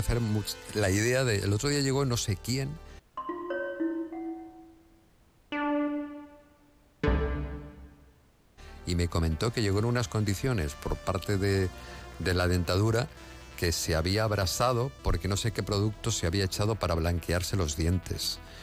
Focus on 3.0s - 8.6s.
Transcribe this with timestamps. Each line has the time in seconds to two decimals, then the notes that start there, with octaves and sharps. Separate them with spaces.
3.17 C6
3.29 F4
3.50 C#5
3.80 E4
4.12 F#5
5.52 D4
7.03 C2 D3